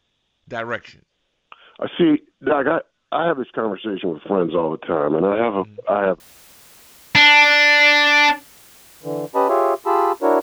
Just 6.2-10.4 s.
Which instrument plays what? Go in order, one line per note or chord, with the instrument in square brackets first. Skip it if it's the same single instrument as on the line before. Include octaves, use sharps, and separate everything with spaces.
[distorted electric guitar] D4
[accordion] D3 E3
C#4 G4 B4 D#5 A5 B5
F4 G4 G#4 C#5 E5
F4 G4 G#4 A5 B5 E6
D4 E4 F#4 A#4 C#5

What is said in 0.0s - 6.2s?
direction. I see, Doc. I I have this conversation with friends all the time, and I have a I have